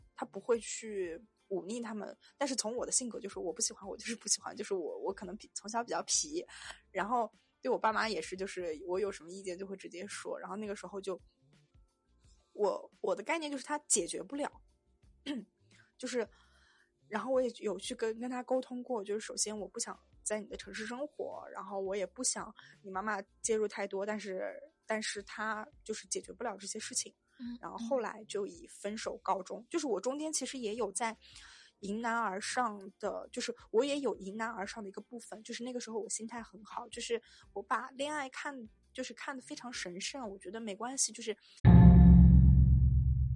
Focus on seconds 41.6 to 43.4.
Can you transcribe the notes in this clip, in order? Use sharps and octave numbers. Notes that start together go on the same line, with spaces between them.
D1 C2 F3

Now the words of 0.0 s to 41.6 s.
他不会去忤逆他们。但是从我的性格，就是我不喜欢，我就是不喜欢，就是我我可能比从小比较皮，然后。对我爸妈也是，就是我有什么意见就会直接说，然后那个时候就，我我的概念就是他解决不了，就是，然后我也有去跟跟他沟通过，就是首先我不想在你的城市生活，然后我也不想你妈妈介入太多，但是但是他就是解决不了这些事情，然后后来就以分手告终，就是我中间其实也有在。迎难而上的，就是我也有迎难而上的一个部分，就是那个时候我心态很好，就是我把恋爱看，就是看得非常神圣，我觉得没关系，就是